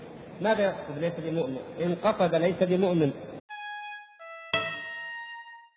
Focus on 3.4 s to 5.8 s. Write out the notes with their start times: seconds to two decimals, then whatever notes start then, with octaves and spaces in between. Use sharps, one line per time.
3.51 G#5
4.20 E5
4.53 E5 A#5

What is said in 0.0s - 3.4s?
ماذا يقصد ليس بمؤمن؟ ان قصد ليس بمؤمن.